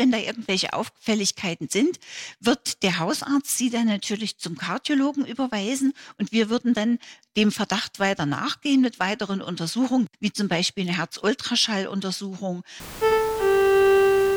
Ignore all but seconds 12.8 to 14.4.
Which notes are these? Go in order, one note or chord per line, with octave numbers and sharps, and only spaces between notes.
A4
G4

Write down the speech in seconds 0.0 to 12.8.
Wenn da irgendwelche Auffälligkeiten sind, wird der Hausarzt sie dann natürlich zum Kardiologen überweisen und wir würden dann dem Verdacht weiter nachgehen mit weiteren Untersuchungen, wie zum Beispiel eine Herzultraschalluntersuchung,